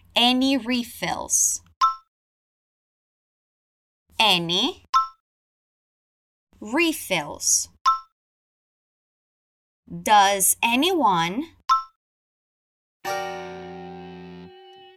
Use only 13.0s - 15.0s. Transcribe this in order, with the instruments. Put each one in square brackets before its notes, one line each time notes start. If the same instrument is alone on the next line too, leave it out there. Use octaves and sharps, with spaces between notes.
[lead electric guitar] F2 A#5 [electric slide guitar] F#4 [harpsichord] A#4 D5 A5 [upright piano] G5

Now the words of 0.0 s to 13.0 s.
Any refills. Any refills. Does anyone